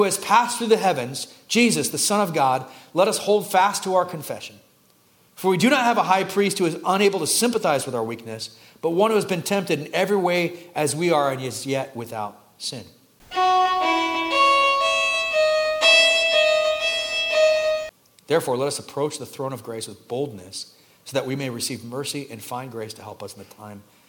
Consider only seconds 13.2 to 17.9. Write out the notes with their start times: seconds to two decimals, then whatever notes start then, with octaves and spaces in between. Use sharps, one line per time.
13.32 F#4
13.81 E4
14.31 C#5
14.81 E5
15.32 D#5
15.82 E5
16.32 D#5
16.81 E5
17.31 D#5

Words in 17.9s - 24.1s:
Therefore, let us approach the throne of grace with boldness so that we may receive mercy and find grace to help us in the time